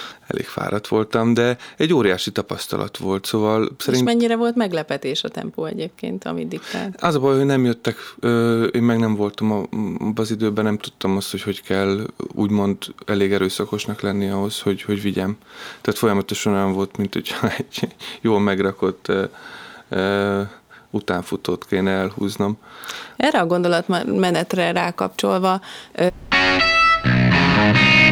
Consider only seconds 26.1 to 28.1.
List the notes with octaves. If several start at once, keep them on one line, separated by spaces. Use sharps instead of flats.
C#4 F#4
E5
B1
F2 C#3
G#2
C2 D#4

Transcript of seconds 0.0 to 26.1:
elég fáradt voltam, de egy óriási tapasztalat volt, szóval szerint... És mennyire volt meglepetés a tempó egyébként, amit diktált? Az a baj, hogy nem jöttek, én meg nem voltam az időben, nem tudtam azt, hogy hogy kell úgymond elég erőszakosnak lenni ahhoz, hogy, hogy vigyem. Tehát folyamatosan olyan volt, mint hogy egy jól megrakott utánfutót kéne elhúznom. Erre a gondolatmenetre rákapcsolva,